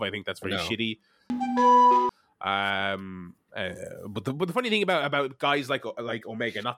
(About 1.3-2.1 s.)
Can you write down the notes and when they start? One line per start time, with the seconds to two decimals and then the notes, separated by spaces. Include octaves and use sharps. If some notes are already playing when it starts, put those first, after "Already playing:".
Already playing: B3
1.40 G5
1.57 B4 B5
1.91 F#4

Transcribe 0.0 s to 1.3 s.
I think that's very No. shitty.